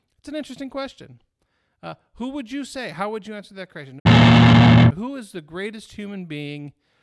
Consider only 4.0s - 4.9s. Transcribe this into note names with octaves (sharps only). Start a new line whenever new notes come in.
E2 A#2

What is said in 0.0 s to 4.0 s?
It's an interesting question. Uh, who would you say? How would you answer that question?